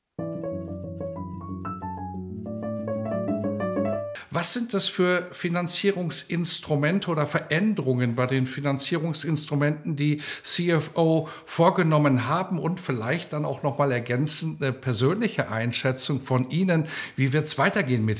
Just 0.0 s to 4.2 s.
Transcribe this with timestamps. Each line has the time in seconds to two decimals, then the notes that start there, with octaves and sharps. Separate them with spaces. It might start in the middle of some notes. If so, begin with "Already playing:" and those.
0.18 E3 D5
0.35 E3
0.43 C#5
0.51 F#2
0.67 F#2 D5
0.84 E3 C#5
1.00 E3 C#5
1.16 F#2 B5
1.33 E3
1.41 C#6
1.49 F#2
1.65 F#2 E6
1.81 F#2 A5
1.97 F#2 G#5
2.14 F#3
2.30 A2
2.46 A2 D5
2.63 A2 D5
2.79 A2
2.88 C#5
2.95 A2
3.05 E5
3.11 F#3 D5
3.28 G#2 E5
3.43 G#2 C#5
3.60 F#3 D5
3.76 G#2 C#5
3.85 E5
3.92 D5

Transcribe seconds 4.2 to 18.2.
was sind das für Finanzierungsinstrumente oder Veränderungen bei den Finanzierungsinstrumenten, die CFO vorgenommen haben und vielleicht dann auch noch mal ergänzend eine persönliche Einschätzung von Ihnen. Wie wird es weitergehen mit